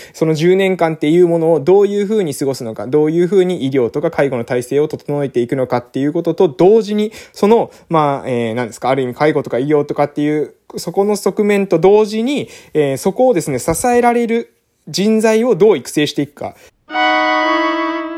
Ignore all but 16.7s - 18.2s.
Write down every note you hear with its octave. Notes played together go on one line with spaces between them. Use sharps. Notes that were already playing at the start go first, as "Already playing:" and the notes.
D#4 F#5 B5 C#6
E4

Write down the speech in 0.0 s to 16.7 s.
その10年間っていうものをどういうふうに過ごすのか、どういうふうに医療とか介護の体制を整えていくのかっていうことと同時に、その、まあ、えー、何ですか、ある意味介護とか医療とかっていう、そこの側面と同時に、えー、そこをですね、支えられる 人材をどう育成していくか。